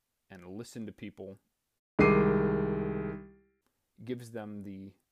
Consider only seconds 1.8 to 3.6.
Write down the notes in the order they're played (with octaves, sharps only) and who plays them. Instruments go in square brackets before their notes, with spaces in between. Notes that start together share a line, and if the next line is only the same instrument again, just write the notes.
[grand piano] C2 D#3 G#3 D6 C7 D#7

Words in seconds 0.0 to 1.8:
and listen to people,